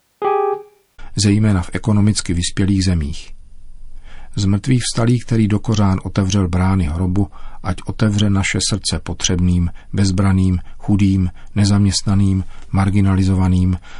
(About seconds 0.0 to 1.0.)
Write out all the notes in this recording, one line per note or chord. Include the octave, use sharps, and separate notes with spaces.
G4 G#4 G#5